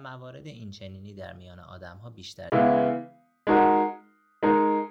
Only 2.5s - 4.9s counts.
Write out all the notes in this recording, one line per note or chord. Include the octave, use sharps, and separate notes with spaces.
C#3 E3 G#3 B3 E4
G#3 D#4 F#4 A#4
G#3 D#4 A#4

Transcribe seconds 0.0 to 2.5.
موارد اینچنینی در میان آدم ها بیشتر